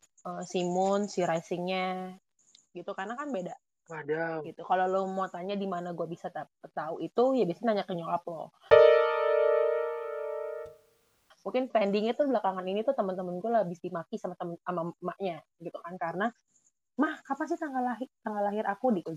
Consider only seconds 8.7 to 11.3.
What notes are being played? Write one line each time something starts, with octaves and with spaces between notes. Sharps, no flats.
A4 A#4 D5 D#5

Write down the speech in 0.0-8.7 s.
eh, si moon si risingnya gitu karena kan beda Gitu. Kalau lo mau tanya di mana gue bisa tahu itu, ya biasanya nanya ke nyokap lo.